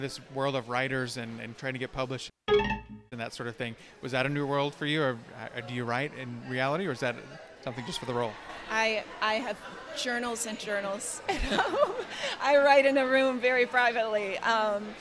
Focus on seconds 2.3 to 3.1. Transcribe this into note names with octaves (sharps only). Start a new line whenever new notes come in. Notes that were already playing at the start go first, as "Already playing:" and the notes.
G#4
C#6
A5
A#5
A5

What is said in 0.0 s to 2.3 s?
of this world of writers and, and trying to get published